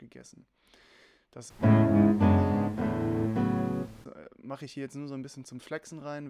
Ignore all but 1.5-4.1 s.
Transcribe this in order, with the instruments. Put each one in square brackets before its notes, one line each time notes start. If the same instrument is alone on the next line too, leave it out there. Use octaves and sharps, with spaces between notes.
[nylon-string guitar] E2 C#3 G#3 C#4 E4 [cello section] A2
[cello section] G#2
[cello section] F#2 [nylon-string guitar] C#3 G#3 B3 D4
[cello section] G#2
[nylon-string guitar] E2 D3 A3 [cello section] A2
[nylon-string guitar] C#3 F#3 B3